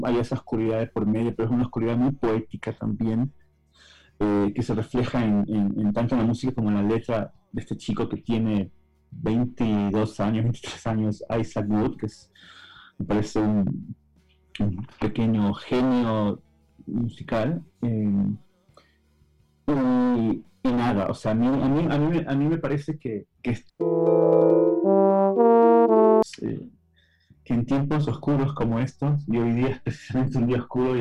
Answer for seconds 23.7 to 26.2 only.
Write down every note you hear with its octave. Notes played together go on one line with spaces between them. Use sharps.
E3 F4 A4
A4 C5
D5
A4 C5
E4
F4
E4
G3
G4
A#3 F4
E4
A3 F4
G4
F4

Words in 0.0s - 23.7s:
Hay esa oscuridad por medio, pero es una oscuridad muy poética también. Eh, que se refleja en, tanto en la música como en la letra de este chico que tiene 22 años, 23 años, Isaac Wood, que es, me parece un, pequeño genio musical. Eh, y, nada, o sea, a mí, a mí, a mí, me parece que, que,